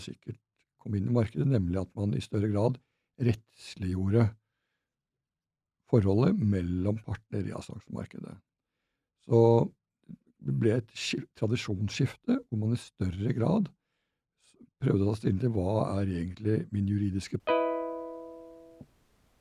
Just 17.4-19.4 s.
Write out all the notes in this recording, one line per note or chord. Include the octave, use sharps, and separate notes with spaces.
E4 B4 D#5